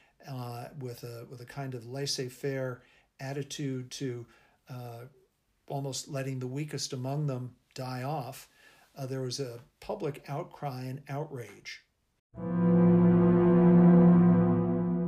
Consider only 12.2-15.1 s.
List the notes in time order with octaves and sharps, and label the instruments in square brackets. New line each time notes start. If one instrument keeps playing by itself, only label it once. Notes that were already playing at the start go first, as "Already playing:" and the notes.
[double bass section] A1 E3 F3 B3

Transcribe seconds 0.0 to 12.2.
uh, with, a, with a kind of laissez faire attitude to uh, almost letting the weakest among them die off. Uh, there was a public outcry and outrage.